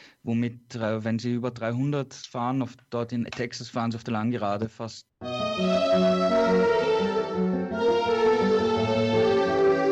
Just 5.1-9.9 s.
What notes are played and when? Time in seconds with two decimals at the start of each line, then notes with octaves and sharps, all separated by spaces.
5.21 B2 D#5
5.39 A3
5.57 F#3 E5
5.74 C#4
5.92 F#3
6.10 C#4
6.28 A#3 A#4
6.46 F#3
6.63 E3 A4
6.81 C4
6.99 G3
7.17 E3
7.35 F#3
7.53 C4
7.70 A3 A#4
7.88 F4
8.05 A#2 A4
8.24 B3
8.41 G3
8.59 A#2
8.76 A2 A4
8.94 A#3
9.12 F3 G4
9.30 C#4
9.48 E3
9.66 C#4